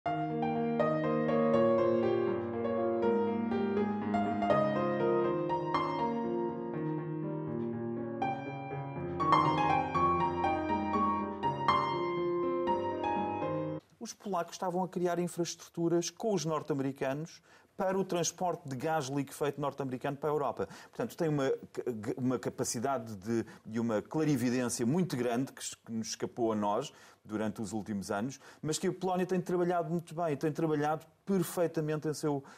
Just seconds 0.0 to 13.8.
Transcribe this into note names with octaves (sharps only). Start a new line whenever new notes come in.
D#3 F5
A#3
G5
A#3
D#3 D#5
A#3 C5
A#3 C#5
A#2 C#5
A#2 C5
A#2 G4
G2
A#3
C#5
F4
G#2 A#4
A#3
G#2 G4
G#3 G#4
G#2
F5
G#2
F5
C#3 D#5
F4 C5
F3 A#4
D#3 C5
D#3 A#5
C#4 C6
A#3 A#5
F3
F3
D#3
D#3
G3
A#2
A#2
C#4
C#3 G5
C#3
C#3
F2
D#3 C#6
C6
C3 A#5
G#5
C3 G5
F2 C#6
F2 A#5
D#4 G5
G#3 A#5
G#3 C#6
G3
C#3 A#5
G3 C6
F3
F3
C4
G2 A#5
D#4
G#5
G2
D#3 C5